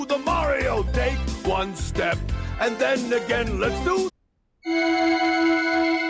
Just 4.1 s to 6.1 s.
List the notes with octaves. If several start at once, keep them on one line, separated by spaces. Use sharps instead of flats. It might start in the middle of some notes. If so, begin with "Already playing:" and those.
E4 F#5 C7 C#7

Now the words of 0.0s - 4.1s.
the Mario. Take one step and then again. Let's do